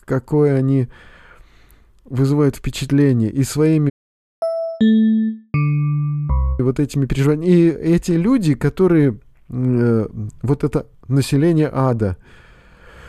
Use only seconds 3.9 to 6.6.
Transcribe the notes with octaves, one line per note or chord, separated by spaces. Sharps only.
E5
A3
D3
C2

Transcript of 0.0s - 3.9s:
какое они вызывают впечатление, и своими